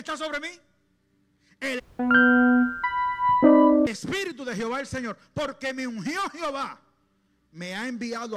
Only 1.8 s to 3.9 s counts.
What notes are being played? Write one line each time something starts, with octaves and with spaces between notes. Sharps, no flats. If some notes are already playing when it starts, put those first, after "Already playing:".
B3
F6 G6
B5
C4 D#4 D5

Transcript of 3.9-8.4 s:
Espíritu de Jehová el Señor. Porque me ungió Jehová. Me ha enviado